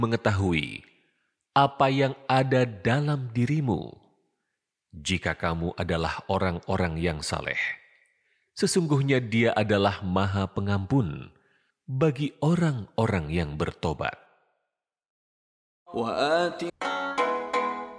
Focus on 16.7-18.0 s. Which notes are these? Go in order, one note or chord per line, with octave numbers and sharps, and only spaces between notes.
F#3 A3 C#4
E3 G#3 B3
E3 G#3 B3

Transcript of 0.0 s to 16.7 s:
mengetahui apa yang ada dalam dirimu jika kamu adalah orang-orang yang saleh. Sesungguhnya dia adalah maha pengampun bagi orang-orang yang bertobat. وآت